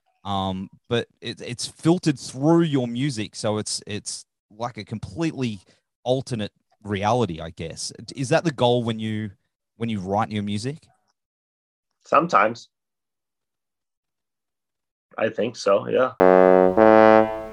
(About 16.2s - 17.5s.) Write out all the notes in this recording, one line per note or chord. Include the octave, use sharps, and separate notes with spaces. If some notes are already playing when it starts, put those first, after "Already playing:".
Already playing: F#2
A2